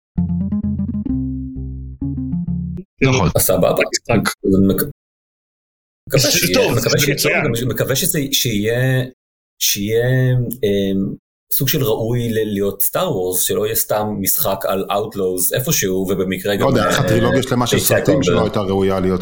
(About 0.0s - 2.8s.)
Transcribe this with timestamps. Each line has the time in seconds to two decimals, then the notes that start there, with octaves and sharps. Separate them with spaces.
0.18 F2 C#3 F3
0.29 F3
0.40 G3
0.52 G#3
0.63 F2 C#3 G#3
0.79 G3
0.88 A#3
0.94 G#3
1.06 C#4
1.09 C2 C3 C4
1.56 C2 C3
2.01 D#2 C#3 C#4
2.17 C4
2.32 F3
2.47 D#2 C#3 F3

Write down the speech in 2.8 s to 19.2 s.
נכון. סבבה. מק- מקווה שיהיה- מקווה שיהיה סוג של ראוי להיות סטאר וורס, שלא יהיה סתם משחק על Outlaws איפשהו, ובמקרה לא גם... יודע, איך אה, הטרילוגיה שלמה של סרטים. שלא הייתה ראויה להיות